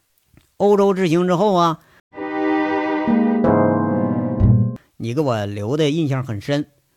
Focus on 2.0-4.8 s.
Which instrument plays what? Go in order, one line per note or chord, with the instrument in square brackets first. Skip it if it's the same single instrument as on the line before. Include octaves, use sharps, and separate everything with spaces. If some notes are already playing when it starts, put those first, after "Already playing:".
[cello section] D#4 G4 B4
[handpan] G#3 A#3
[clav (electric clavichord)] G#2 C#3 E3 [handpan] C5
[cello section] B2 G3
[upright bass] G2 A#2